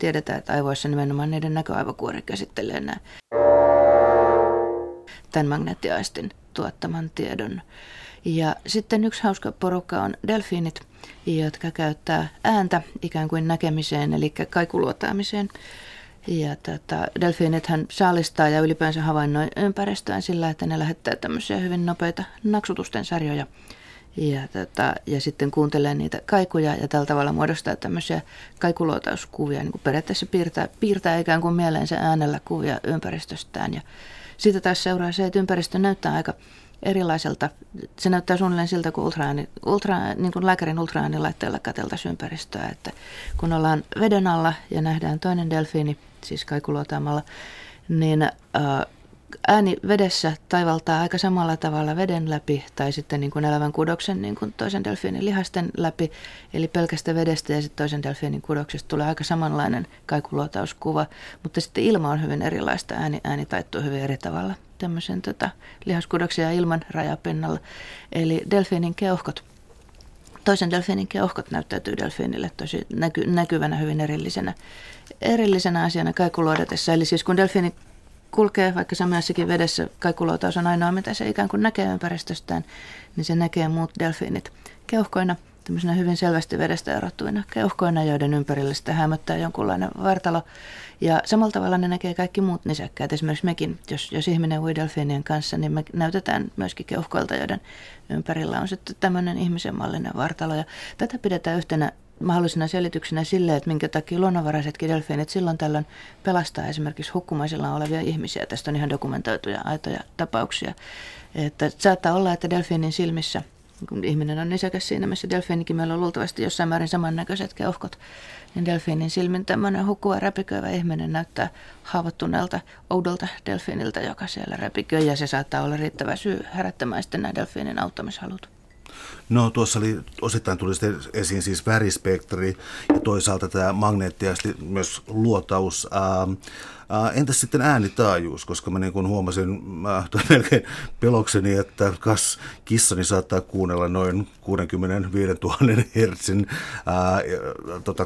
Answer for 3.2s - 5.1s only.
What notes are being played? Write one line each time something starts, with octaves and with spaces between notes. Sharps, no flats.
D2 A#2